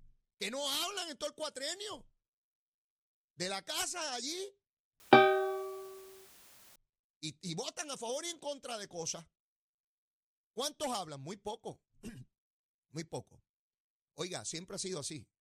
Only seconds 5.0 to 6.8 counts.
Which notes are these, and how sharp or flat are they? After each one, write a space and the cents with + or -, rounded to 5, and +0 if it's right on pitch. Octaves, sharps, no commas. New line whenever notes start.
G4 -40 D#5 +0 G5 +0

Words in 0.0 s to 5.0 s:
que no hablan en todo el cuatrenio. De la casa allí.